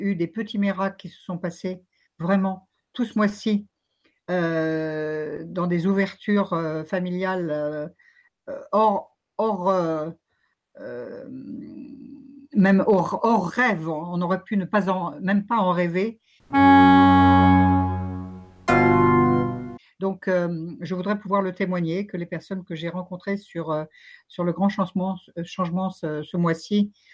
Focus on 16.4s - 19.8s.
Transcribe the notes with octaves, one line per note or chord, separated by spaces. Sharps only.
F#2 C#4
G1 B2 F4 C6